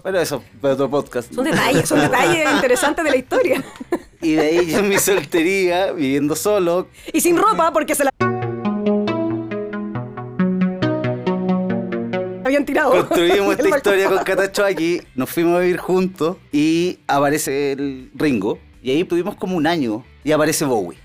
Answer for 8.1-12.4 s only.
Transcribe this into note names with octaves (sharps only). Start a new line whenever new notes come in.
A#2 F#4
A#2
G#3
G#3
A#2 E4
A#2
G#3
G#3
B2
B2
F#3
F#3
B2 D#4
B2
F#3
F#3
A#2
A#2
F#3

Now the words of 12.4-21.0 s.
habían tirado. construimos esta historia con Catacho aquí, nos fuimos a vivir juntos y aparece el Ringo. Y ahí tuvimos como un año y aparece Bowie.